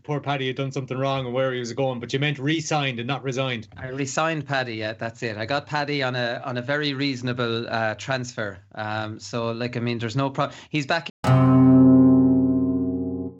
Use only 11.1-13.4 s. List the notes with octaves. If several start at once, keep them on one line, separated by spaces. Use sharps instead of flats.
F#2 C3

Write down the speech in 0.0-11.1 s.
poor Paddy, had done something wrong and where he was going, but you meant re-signed and not resigned. I resigned Paddy. Yeah, that's it. I got Paddy on a on a very reasonable uh, transfer. Um, so like I mean, there's no problem. He's back